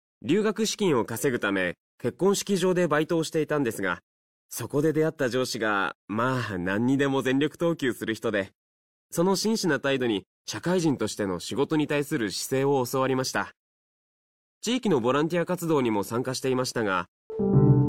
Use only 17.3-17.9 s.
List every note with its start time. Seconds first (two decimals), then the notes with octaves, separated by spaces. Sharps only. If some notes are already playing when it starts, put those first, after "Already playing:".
Already playing: A4
17.39 G3
17.53 D3
17.67 D3